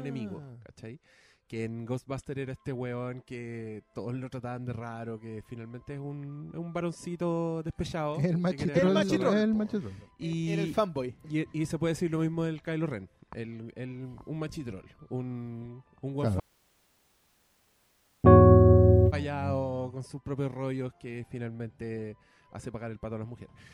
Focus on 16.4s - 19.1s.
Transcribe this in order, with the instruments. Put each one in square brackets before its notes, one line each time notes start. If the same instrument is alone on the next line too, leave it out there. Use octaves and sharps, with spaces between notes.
[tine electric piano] E2 G#2 F#4 C#5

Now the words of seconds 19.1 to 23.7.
fallado con sus propios rollos que finalmente hace pagar el pato a las mujeres.